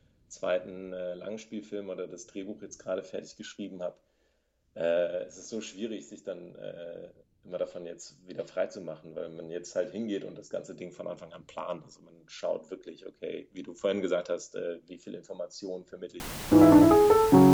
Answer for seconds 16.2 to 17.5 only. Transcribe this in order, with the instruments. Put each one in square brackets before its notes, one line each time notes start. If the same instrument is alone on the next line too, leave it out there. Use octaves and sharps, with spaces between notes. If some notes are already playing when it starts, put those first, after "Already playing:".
[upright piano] G#2 E3
E4
D4
E4
G#4
A4
C#3 F#3